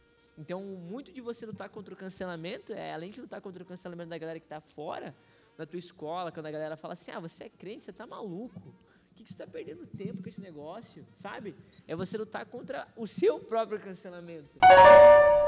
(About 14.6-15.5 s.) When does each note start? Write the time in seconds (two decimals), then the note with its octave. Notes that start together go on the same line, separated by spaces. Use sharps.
14.63 F#5
14.70 C#5
14.77 A#5
14.84 D5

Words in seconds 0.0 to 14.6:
Então, muito de você lutar contra o cancelamento, é, além de lutar contra o cancelamento da galera que tá fora, na tua escola, quando a galera fala assim: ah, você é crente, você tá maluco. O que, que você está perdendo tempo com esse negócio? Sabe? É você lutar contra o seu próprio cancelamento.